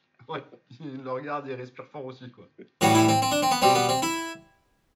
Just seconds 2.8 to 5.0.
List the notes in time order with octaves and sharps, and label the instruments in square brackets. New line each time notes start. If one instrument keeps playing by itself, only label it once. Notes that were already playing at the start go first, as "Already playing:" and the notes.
[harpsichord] A2 E3 G3 F#4
E4
C4
C4
D4
C4
B3
B2 G3 C4
B3
C4
E4